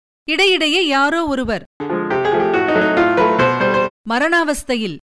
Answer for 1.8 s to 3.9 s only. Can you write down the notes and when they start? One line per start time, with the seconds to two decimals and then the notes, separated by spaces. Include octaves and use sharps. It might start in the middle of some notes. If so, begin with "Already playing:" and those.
Already playing: D3 G#4
1.89 F3 G#3
2.10 C3 G4
2.25 G#4
2.32 F3 A3
2.40 G4
2.53 A2 F#4
2.68 D#4
2.75 F#3 A3
2.81 D#4
2.97 A2 F4
3.17 F#3 A3 B4
3.39 B2 C5
3.60 G3 C5
3.74 C5